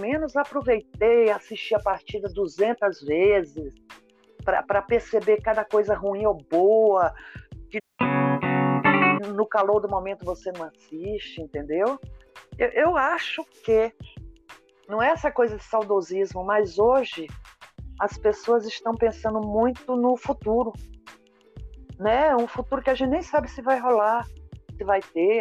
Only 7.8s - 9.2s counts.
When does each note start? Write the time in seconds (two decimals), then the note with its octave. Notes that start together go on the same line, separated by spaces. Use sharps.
8.01 C#3 F#3 B3
8.43 C#3 F#3 B3
8.84 D3 G3 C#4 A4
8.94 G4
9.02 F#4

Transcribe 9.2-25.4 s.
no calor do momento você não assiste, entendeu? Eu, eu acho que não é essa coisa de saudosismo, mas hoje as pessoas estão pensando muito no futuro né? Um futuro que a gente nem sabe se vai rolar, se vai ter.